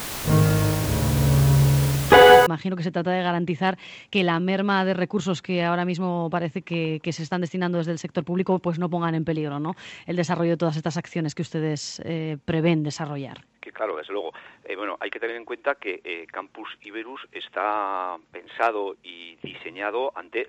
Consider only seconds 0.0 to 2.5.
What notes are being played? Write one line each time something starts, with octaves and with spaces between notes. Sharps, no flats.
G#1 A2 D#3
A1 D2 C#3
G#4 B4 F#5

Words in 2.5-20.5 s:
imagino que se trata de garantizar que la merma de recursos que ahora mismo parece que, se están destinando desde el sector público pues no pongan en peligro ¿no? el desarrollo de todas estas acciones que ustedes eh, prevén desarrollar. Que claro, desde luego, eh, bueno, hay que tener en cuenta que Campus Iberus está pensado y diseñado ante